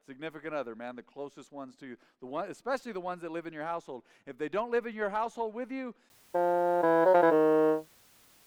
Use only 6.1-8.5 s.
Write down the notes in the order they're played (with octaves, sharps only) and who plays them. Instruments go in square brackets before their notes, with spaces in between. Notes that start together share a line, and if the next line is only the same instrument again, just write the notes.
[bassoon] F3
E3
F#3
F3
E3
D#3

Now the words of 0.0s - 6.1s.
Significant other, man, the closest ones to you. The one especially the ones that live in your household. If they don't live in your household with you,